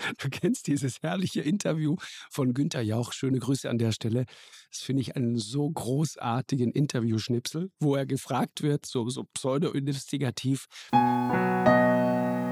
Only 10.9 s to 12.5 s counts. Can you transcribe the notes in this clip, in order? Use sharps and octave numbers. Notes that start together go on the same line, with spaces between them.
B2 G#5
F#3 B3
B2 D#5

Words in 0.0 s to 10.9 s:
Du kennst dieses herrliche Interview von Günther Jauch. Schöne Grüße an der Stelle. Das finde ich einen so großartigen Interviewschnipsel, wo er gefragt wird, so, so pseudo-investigativ.